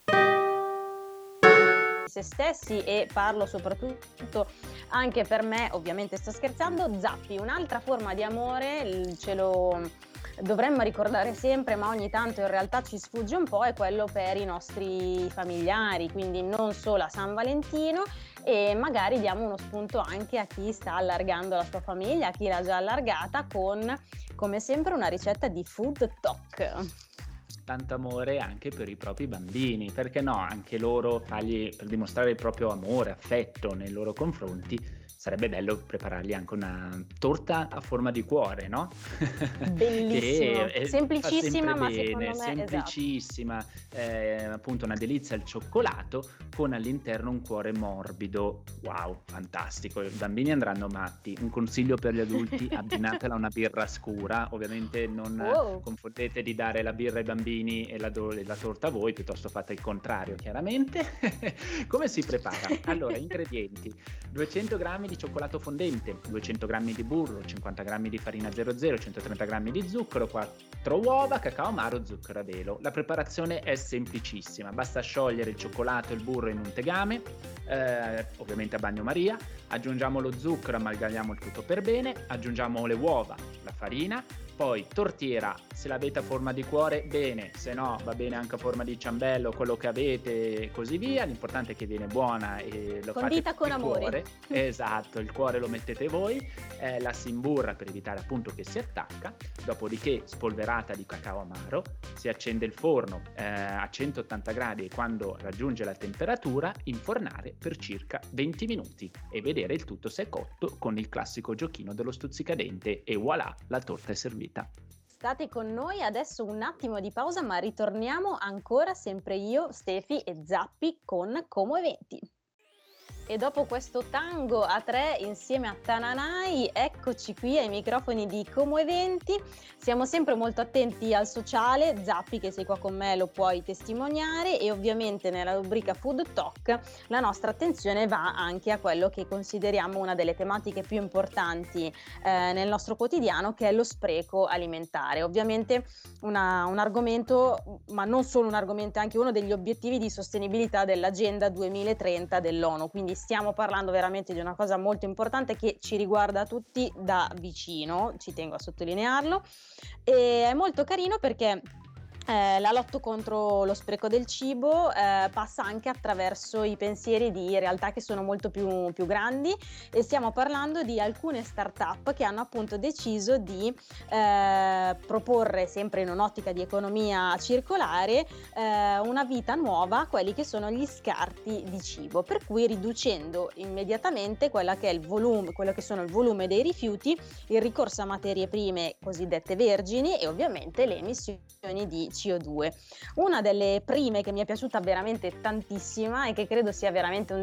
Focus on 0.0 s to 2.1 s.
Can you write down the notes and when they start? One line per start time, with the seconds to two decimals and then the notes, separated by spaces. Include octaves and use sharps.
0.08 G4 D#5
1.43 F#4 A4 C#5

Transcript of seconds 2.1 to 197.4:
se stessi e parlo soprattutto anche per me, ovviamente sto scherzando. Zappi, un'altra forma di amore, ce lo dovremmo ricordare sempre, ma ogni tanto in realtà ci sfugge un po', è quello per i nostri familiari, quindi non solo a San Valentino e magari diamo uno spunto anche a chi sta allargando la sua famiglia, a chi l'ha già allargata con come sempre una ricetta di food talk. Tanto amore anche per i propri bambini, perché no, anche loro fargli per dimostrare il proprio amore, affetto nei loro confronti, sarebbe bello preparargli anche una torta a forma di cuore, no? Bellissimo, semplicissima ma bene, secondo me esatto. semplicissima, esatto. eh, appunto una delizia al cioccolato con all'interno un cuore morbido. Wow, fantastico, i bambini andranno matti. Un consiglio per gli adulti, abbinatela a una birra scura, ovviamente non wow. confondete di dare la birra ai bambini e la, do- la torta a voi, piuttosto fate il contrario, chiaramente. Come si prepara? Allora, ingredienti: 200 g di cioccolato fondente, 200 g di burro, 50 g di farina 00, 130 g di zucchero, 4 uova, cacao amaro, zucchero a velo. La preparazione è semplicissima, basta sciogliere il cioccolato e il burro in un tegame, eh, ovviamente a bagnomaria, aggiungiamo lo zucchero, amalgamiamo il tutto per bene, aggiungiamo le uova, la farina, poi tortiera, se l'avete a forma di cuore, bene, se no va bene anche a forma di ciambello, quello che avete e così via. L'importante è che viene buona e lo Condita fate con amore. Cuore. esatto, il cuore lo mettete voi, eh, la si imburra per evitare appunto che si attacca, dopodiché spolverata di cacao amaro, si accende il forno eh, a 180 gradi e quando raggiunge la temperatura infornare per circa 20 minuti e vedere il tutto se è cotto con il classico giochino dello stuzzicadente e voilà, la torta è servita vita. State con noi adesso un attimo di pausa, ma ritorniamo ancora sempre io, Stefi e Zappi con Como Eventi. E dopo questo tango a tre insieme a Tananai, eccoci qui ai microfoni di Como Eventi. Siamo sempre molto attenti al sociale, Zappi che sei qua con me lo puoi testimoniare e ovviamente nella rubrica Food Talk la nostra attenzione va anche a quello che consideriamo una delle tematiche più importanti eh, nel nostro quotidiano che è lo spreco alimentare. Ovviamente una, un argomento, ma non solo un argomento, è anche uno degli obiettivi di sostenibilità dell'Agenda 2030 dell'ONU, quindi stiamo parlando veramente di una cosa molto importante che ci riguarda tutti da vicino, ci tengo a sottolinearlo, e è molto carino perché eh, la lotta contro lo spreco del cibo eh, passa anche attraverso i pensieri di realtà che sono molto più, più, grandi e stiamo parlando di alcune start-up che hanno appunto deciso di eh, proporre sempre in un'ottica di economia circolare eh, una vita nuova a quelli che sono gli scarti di cibo, per cui riducendo immediatamente che volume, quello che sono il volume dei rifiuti, il ricorso a materie prime cosiddette vergini e ovviamente le emissioni di CO2. Una delle prime che mi è piaciuta veramente tantissima e che credo sia veramente un